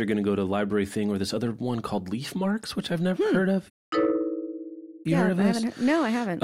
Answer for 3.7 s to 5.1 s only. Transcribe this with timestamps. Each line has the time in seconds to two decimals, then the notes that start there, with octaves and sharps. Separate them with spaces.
3.92 D#4 E4 A4 B4 C#5